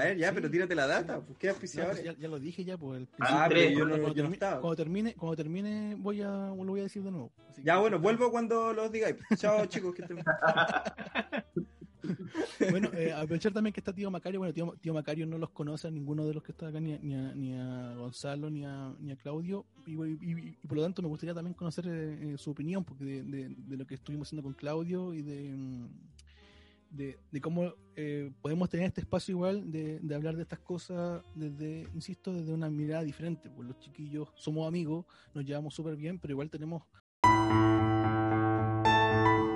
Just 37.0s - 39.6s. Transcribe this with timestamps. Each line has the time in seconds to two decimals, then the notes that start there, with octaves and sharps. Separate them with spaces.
37.24 A2 B5
37.50 A2
37.78 A2
38.04 A2
38.31 A2
38.58 A2
38.85 A3 A5
39.11 A2
39.25 B5
39.38 A2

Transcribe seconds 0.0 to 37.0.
A ver, ya, sí. pero tírate la data. Pues, ¿Qué No, auspiciadores? pues ya, ya lo dije ya, pues el Ah, pero yo no- cuando, yo no termine, cuando termine, cuando termine voy a lo voy a decir de nuevo. Así Ya, que- bueno, vuelvo cuando los digáis. Chao, chicos. Que. Bueno, eh, aprovechar también que está tío Macario. Bueno, tío, Macario no los conoce a ninguno de los que está acá, ni a, ni a, ni a Gonzalo, ni a, ni a Claudio. Y, por lo tanto me gustaría también conocer eh, eh, su opinión, porque de, de- de lo que estuvimos haciendo con Claudio y de, mm, de, de cómo eh, podemos tener este espacio igual de, de hablar de estas cosas desde, insisto, desde una mirada diferente. Pues los chiquillos somos amigos, nos llevamos súper bien, pero igual tenemos